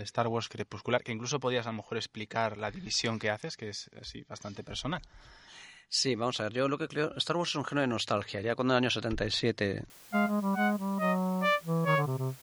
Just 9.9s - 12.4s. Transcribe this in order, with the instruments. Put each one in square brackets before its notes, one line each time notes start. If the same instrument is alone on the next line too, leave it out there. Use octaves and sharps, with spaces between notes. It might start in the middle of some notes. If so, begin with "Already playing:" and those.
[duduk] G#3 [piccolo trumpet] F5
[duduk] G#3
G3
[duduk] G#3 [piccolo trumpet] F#5
[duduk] G3
[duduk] F#3 [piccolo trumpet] D#5
[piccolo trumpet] D5
[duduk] E3
[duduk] D#3 [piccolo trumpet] C#5
[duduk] D3
C3
C3